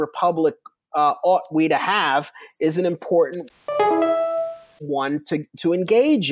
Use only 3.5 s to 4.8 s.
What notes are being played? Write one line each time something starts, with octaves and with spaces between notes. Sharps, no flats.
D5
G#4
E4
E5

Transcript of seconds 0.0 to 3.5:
republic uh, ought we to have is an important